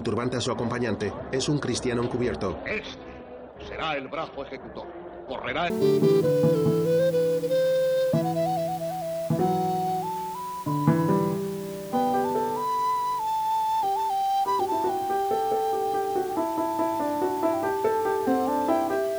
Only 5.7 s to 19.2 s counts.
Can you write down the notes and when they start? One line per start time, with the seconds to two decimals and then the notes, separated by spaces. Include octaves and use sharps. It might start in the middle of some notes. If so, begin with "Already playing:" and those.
Already playing: F#3 A3
5.80 D3 G4
6.02 E3 G4
6.23 D3 B4
6.43 E3
6.55 A4
6.66 E3
6.85 B4
6.99 C5
7.12 B4
7.42 B4
7.49 C5
8.13 E3 E5
8.24 F#5
8.35 E5
8.46 F#5
8.57 E5
8.68 F#5
8.80 E5
8.91 F#5
9.02 E5
9.30 E3 E5
9.39 F#3 F#5
10.03 A5
10.35 B5
10.66 D3 B5
10.87 E3
10.97 B5
11.09 G3
11.93 B3 G5
12.14 G4
12.24 A5
12.35 A4
12.57 B5
13.19 A5
13.83 G4 G5
13.96 A5
14.10 G5
14.46 G4 B5
14.59 F#4 G5
14.68 E4 A5
14.84 F#4
14.89 G5
15.10 G4
15.31 A4
15.51 A4
15.73 G4
15.94 G4
16.16 F#4
16.29 G5
16.36 E4 A5
16.58 E4
16.79 E4
17.00 D4
17.22 F#4
17.43 E4
17.54 G5
17.63 G4 A5
17.84 A4
18.05 G4
18.27 C4 F#5
18.47 D4 A5
18.68 E4 G5
18.90 G4 E5